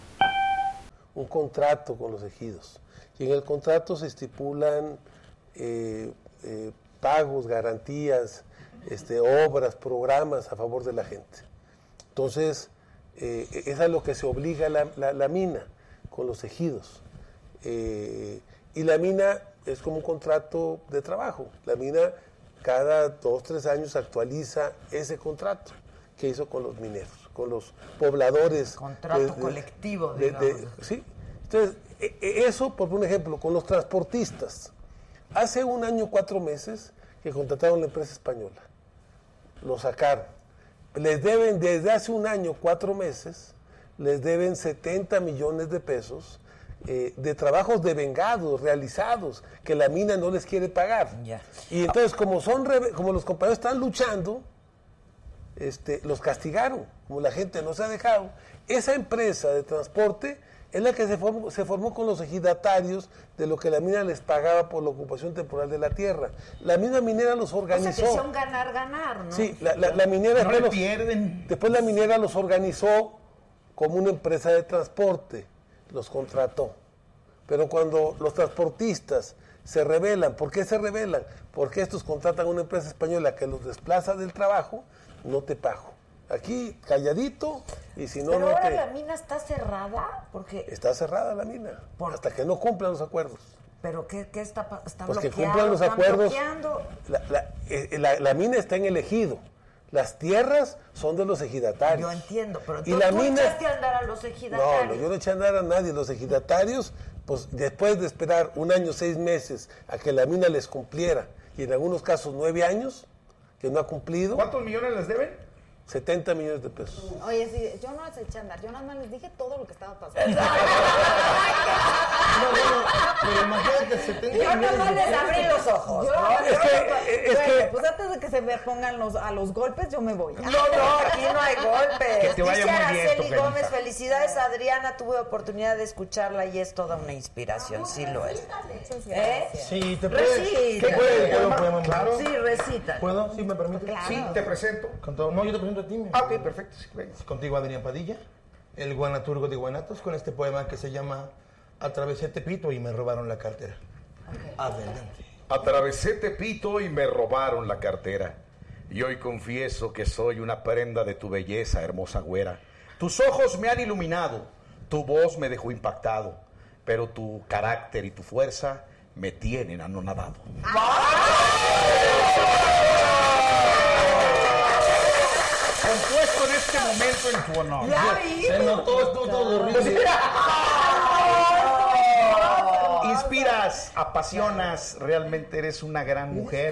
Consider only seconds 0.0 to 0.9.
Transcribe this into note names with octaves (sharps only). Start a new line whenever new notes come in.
G5